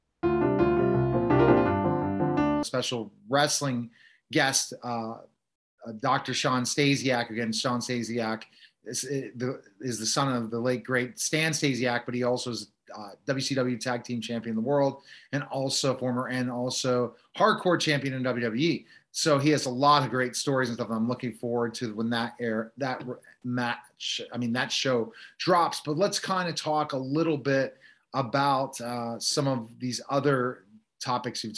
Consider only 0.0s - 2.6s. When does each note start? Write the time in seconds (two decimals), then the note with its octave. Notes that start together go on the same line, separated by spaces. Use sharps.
0.23 D2 F4
0.41 C3 G3 D4
0.59 D2 F4
0.77 C3 G3
0.94 C2
1.12 A#2 F3 C4
1.30 C2 D4 G4
1.39 F4 A#4
1.48 A#2 F3 C4 D4 G4
1.57 F4
1.65 G2 D4
1.84 D3 F3 C4
2.02 G2
2.20 D3 F3 C4
2.37 D2 D4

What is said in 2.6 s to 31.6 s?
special wrestling guest, uh, uh, Dr. Sean Stasiak. Again, Sean Stasiak is, is the son of the late great Stan Stasiak, but he also is uh, WCW Tag Team Champion of the World, and also former and also Hardcore Champion in WWE. So he has a lot of great stories and stuff. I'm looking forward to when that air that match. I mean that show drops. But let's kind of talk a little bit about uh, some of these other topics you've